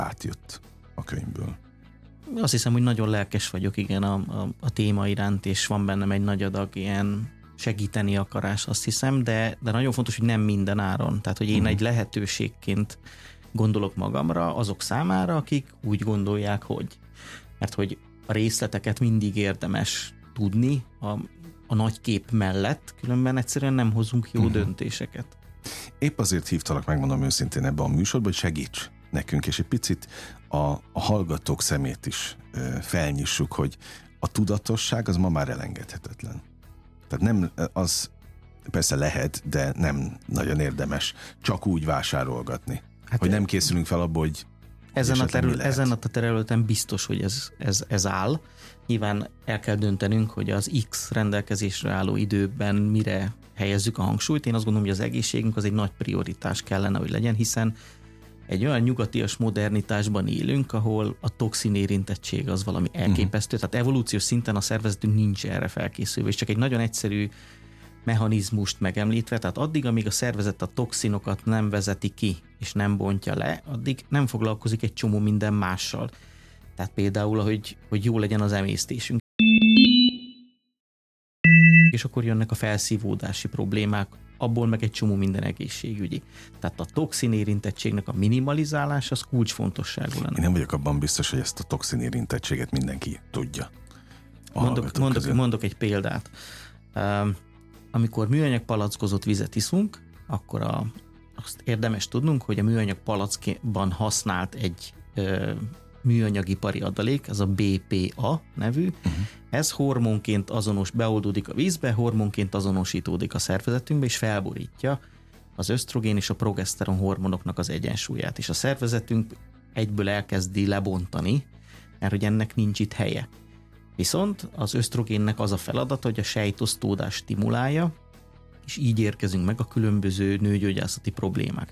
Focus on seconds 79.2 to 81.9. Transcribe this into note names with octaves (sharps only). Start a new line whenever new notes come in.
A3
A3
C4
B3
E3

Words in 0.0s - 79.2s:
átjött a könyvből? Azt hiszem, hogy nagyon lelkes vagyok, igen, a, a, a téma iránt, és van bennem egy nagy adag ilyen segíteni akarás, azt hiszem, de, de nagyon fontos, hogy nem minden áron. Tehát, hogy én uh-huh. egy lehetőségként gondolok magamra azok számára, akik úgy gondolják, hogy. Mert hogy a részleteket mindig érdemes tudni, a, a nagy kép mellett, különben egyszerűen nem hozunk jó uh-huh. döntéseket. Épp azért hívtalak, megmondom őszintén ebben a műsorban, hogy segíts nekünk, és egy picit a, a hallgatók szemét is felnyissuk, hogy a tudatosság az ma már elengedhetetlen. Tehát nem az persze lehet, de nem nagyon érdemes csak úgy vásárolgatni. Hát hogy nem készülünk fel abból, hogy ezen a, terül, ezen a területen biztos, hogy ez, ez, ez áll. Nyilván el kell döntenünk, hogy az X rendelkezésre álló időben mire helyezzük a hangsúlyt. Én azt gondolom, hogy az egészségünk az egy nagy prioritás kellene, hogy legyen, hiszen egy olyan nyugatias modernitásban élünk, ahol a toxin érintettség az valami elképesztő, uh-huh. tehát evolúciós szinten a szervezetünk nincs erre felkészülve, és csak egy nagyon egyszerű mechanizmust megemlítve, tehát addig, amíg a szervezet a toxinokat nem vezeti ki és nem bontja le, addig nem foglalkozik egy csomó minden mással. Tehát például, hogy, hogy jó legyen az emésztésünk,